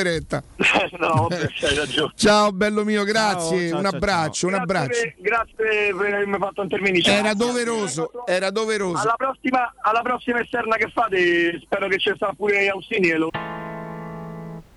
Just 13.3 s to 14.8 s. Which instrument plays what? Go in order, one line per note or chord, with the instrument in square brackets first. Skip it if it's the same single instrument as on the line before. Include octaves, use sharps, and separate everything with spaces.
[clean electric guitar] E3 G#3 A3 C#4 F4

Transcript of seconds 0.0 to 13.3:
retta. no, vabbè, hai ragione. Ciao, bello mio, grazie. Ciao, ciao, un ciao, abbraccio, un Grazie abbraccio. per- Grazie per avermi fatto intervenire. Ciao. Era doveroso, era doveroso. Alla prossima, alla prossima esterna che fate, spero che ci sia pure Austini e lo